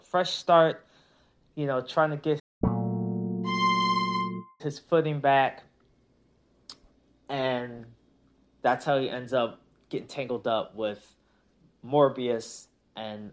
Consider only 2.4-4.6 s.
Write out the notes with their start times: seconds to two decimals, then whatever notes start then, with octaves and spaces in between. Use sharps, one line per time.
2.63 A#2 F#3 A3
3.47 C6